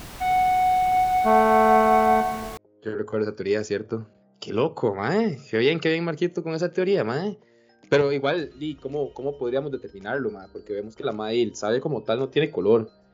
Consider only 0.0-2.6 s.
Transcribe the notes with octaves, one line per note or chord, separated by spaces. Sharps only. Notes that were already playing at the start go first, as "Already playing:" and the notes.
F#5
A3